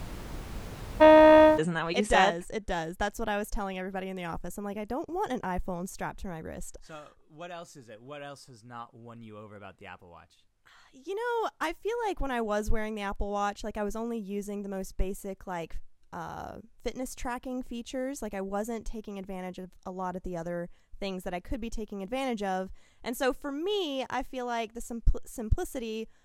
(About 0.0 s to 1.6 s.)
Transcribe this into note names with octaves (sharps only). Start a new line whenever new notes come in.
D#4